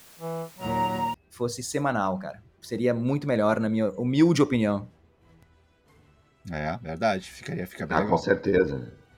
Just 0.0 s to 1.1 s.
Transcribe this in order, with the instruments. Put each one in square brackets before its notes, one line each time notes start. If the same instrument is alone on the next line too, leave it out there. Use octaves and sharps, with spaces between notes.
[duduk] E3
[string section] D#2 A#2 [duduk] F#3 [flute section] A#5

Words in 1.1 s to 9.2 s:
fosse semanal, cara. Seria muito melhor, na minha humilde opinião. É, verdade. Ficaria, fica bem ah, com certeza.